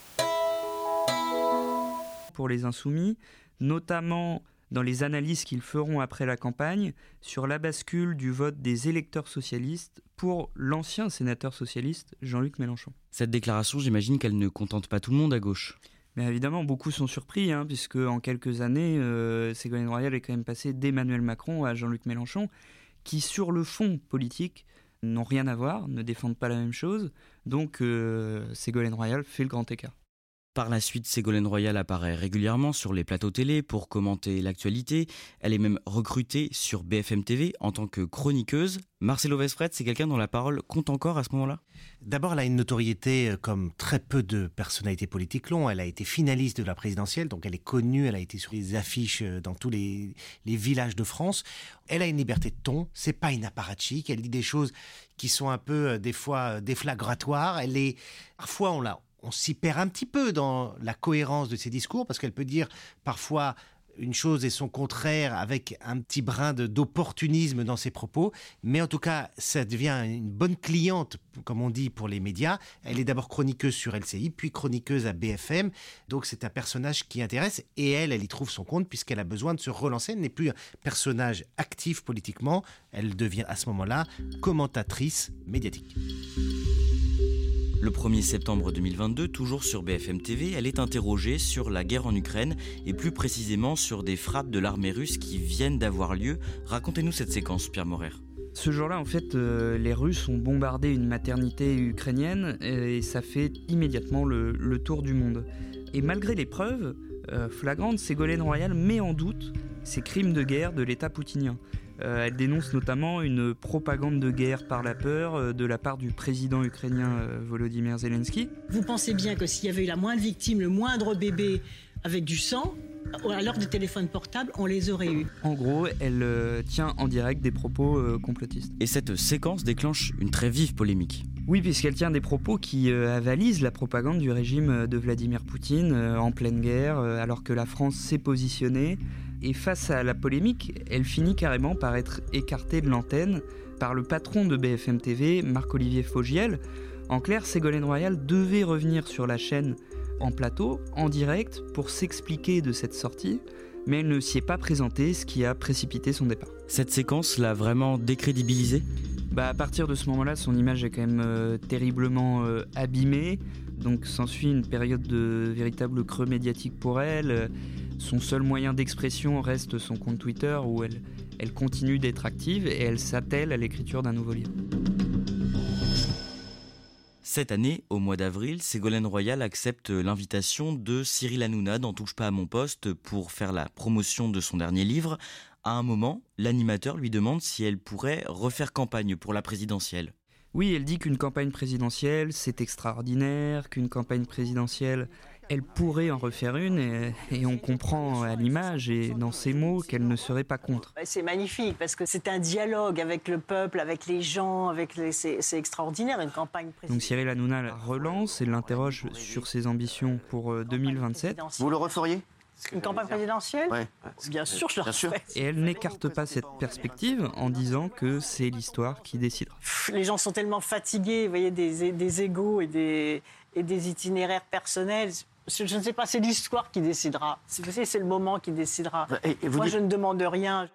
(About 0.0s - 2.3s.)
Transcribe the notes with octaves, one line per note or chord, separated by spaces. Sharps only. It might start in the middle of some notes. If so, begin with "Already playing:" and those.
E4 G#4
E5 G#5
G#4
E5 G#5
B3 E4
G#4 B4 G#5
B3